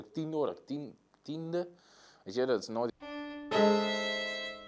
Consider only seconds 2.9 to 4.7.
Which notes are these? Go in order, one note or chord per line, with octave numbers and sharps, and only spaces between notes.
D4
G#3 D#4 A4 C5 E5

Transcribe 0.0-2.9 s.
dat ik tiende hoorde, tien, tiende. Weet je, dat is nooit